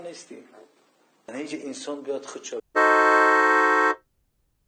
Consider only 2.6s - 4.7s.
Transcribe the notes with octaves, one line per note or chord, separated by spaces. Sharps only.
D#4 F#4 A4 C5 D#5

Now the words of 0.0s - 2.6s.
نیستی یعنی انسان بیاد خودشا